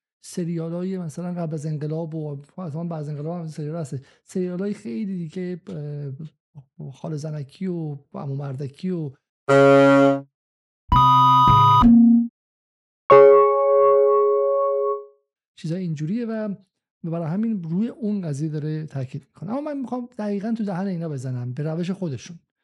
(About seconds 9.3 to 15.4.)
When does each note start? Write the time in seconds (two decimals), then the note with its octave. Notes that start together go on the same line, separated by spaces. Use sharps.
9.49 C#3
10.92 C3 B5 D#6
11.47 A2 C#3
11.81 A#3 C4
13.10 G#4 C#5 C#6